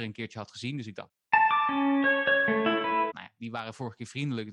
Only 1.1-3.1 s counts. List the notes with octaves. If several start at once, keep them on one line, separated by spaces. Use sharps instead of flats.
A5
D6
C#4
C#5
C#5
A3
E4
B4